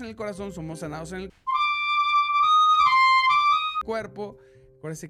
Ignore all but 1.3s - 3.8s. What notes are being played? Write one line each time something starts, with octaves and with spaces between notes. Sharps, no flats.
C6
D6
D6
D#6
D6
C6
D6
D#6